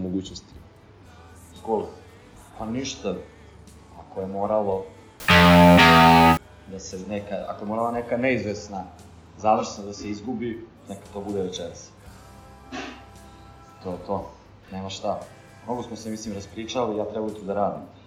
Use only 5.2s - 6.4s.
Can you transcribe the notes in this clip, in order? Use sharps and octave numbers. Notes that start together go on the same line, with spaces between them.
F2
E2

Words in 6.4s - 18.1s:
da se neka, ako je morala neka neizvesna završna da se izgubi, neka to bude večeras. To je to, nema šta. Mnogo smo se, mislim, raspričali, ja treba ujutru da radim.